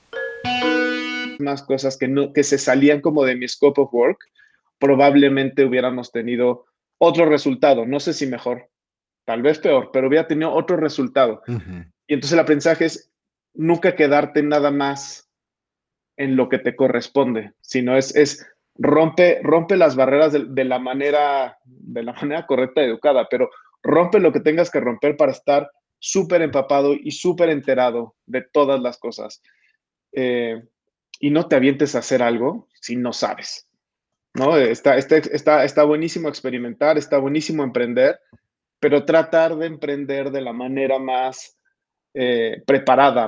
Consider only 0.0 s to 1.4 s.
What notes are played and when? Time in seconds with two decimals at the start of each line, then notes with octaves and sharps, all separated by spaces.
0.13 A#4 C5
0.45 B3 F#5
0.62 D#4 A#4 B4